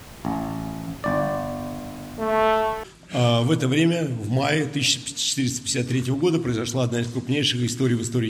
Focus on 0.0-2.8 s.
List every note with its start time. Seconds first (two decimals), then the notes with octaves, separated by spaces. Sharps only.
0.25 A1
1.04 G1 D5
2.19 A3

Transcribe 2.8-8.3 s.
а, в это время, в мае 1453 года, произошла одна из крупнейших историй в истории